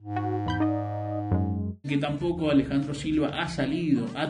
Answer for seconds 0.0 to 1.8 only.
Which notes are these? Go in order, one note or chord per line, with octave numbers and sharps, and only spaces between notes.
G#2
F#4
E2 B5 G6
D#4 D5 D#5
F#2 G#3